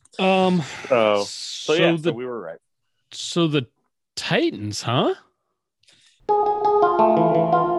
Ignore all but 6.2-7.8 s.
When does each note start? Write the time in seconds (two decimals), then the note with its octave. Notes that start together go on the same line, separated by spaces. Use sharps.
6.29 G#4
6.46 G#4
6.65 G#4
6.82 F4
6.99 A3
7.17 E3
7.35 E3
7.52 F4